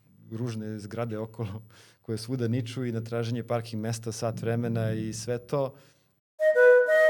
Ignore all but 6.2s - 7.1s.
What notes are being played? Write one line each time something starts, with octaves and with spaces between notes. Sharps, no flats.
D#5
B4
D#5